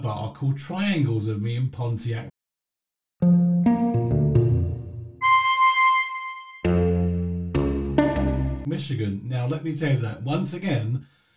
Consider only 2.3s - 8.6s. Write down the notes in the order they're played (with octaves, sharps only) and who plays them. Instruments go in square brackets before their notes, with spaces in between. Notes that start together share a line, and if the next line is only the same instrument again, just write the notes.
[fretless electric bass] F3
A#3
A#2
D2
A#2
F2
[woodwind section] C6
[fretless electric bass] F2
C#2
D4
C2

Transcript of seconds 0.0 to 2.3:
bar called Triangles with me in Pontiac,